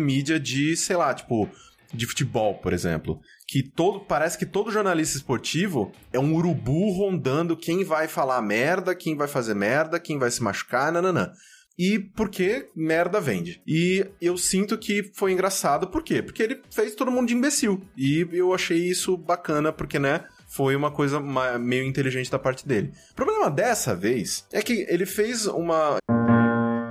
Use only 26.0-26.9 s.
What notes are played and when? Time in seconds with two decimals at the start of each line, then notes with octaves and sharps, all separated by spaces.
26.09 A#2
26.28 A#2